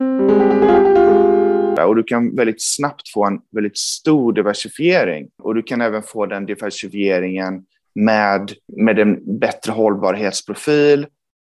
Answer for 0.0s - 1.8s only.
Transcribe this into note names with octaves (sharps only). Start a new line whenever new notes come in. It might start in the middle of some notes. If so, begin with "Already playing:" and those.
Already playing: C4
G3
G#3
G4
G4
G#4
F4
G4
G4
F4
G#3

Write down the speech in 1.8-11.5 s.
Och du kan väldigt snabbt få en väldigt stor diversifiering. Och du kan även få den diversifieringen med, med en bättre hållbarhetsprofil.